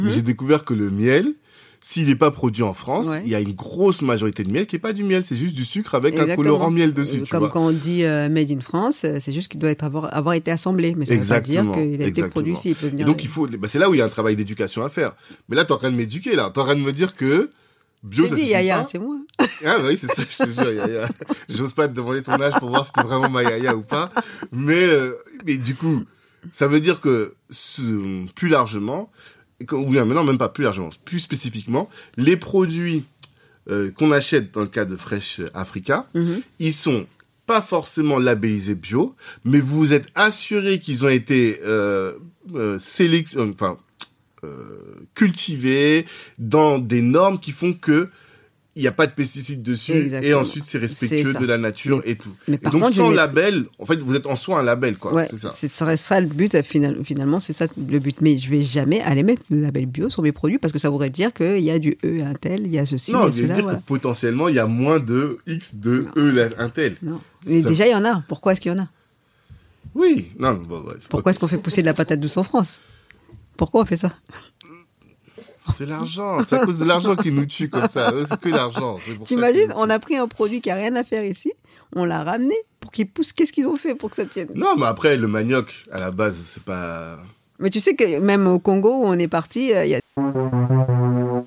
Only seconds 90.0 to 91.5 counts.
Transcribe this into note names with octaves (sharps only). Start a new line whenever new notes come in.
C#3
C3
B2
C3
B2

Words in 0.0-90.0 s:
Mais j'ai découvert que le miel, s'il n'est pas produit en France, Ouais. il y a une grosse majorité de miel qui est pas du miel, c'est juste du sucre avec un Exactement. colorant miel dessus, Euh, tu comme vois. quand on dit euh, made in France c'est juste qu'il doit être avoir, avoir été assemblé mais ça veut pas Exactement, dire qu'il a été exactement. produit ici il peut Et venir donc il faut, bah, c'est là où il y a un travail d'éducation à faire. Mais là, t'es en train de m'éduquer, là. T'es en train de me dire que bio, ça dit Yaya c'est moi Ah bah oui, c'est ça, je te jure, Yaya. J'ose pas te demander ton âge pour voir si t'es vraiment ma Yaya ou pas. Mais, euh, mais du coup, ça veut dire que ce- plus largement, ou bien maintenant même pas plus largement, plus spécifiquement, les produits euh, qu'on achète dans le cas de Fresh Africa, Mhm. ils sont pas forcément labellisés bio, mais vous êtes assuré qu'ils ont été euh, euh, euh, enfin, euh, cultivés dans des normes qui font que il n'y a pas de pesticides dessus Exactement. et ensuite c'est respectueux de la nature et tout. mais Et donc contre, sans label, en fait vous êtes en soi un label quoi. Ouais, c'est ça. ça le but euh, final- finalement, c'est ça le but. Mais je vais jamais aller mettre le label bio sur mes produits parce que ça voudrait dire qu'il y a du E un tel, il y a ceci, non, je veux dire voilà. que potentiellement il y a moins de X de E la- un tel. Non. Mais Ça- déjà il y en a. Pourquoi est-ce qu'il y en a? Oui, non, ouais, Pourquoi est-ce qu'on fait pousser de la patate douce en France? Pourquoi on fait ça? C'est l'argent, c'est à cause de l'argent qui nous tue comme ça. C'est que l'argent. T'imagines On a pris un produit qui a rien à faire ici, on l'a ramené pour qu'il pousse. Qu'est-ce qu'ils ont fait pour que ça tienne? Non, mais après le manioc à la base c'est pas. Mais tu sais que même au Congo où on est parti, euh, il y a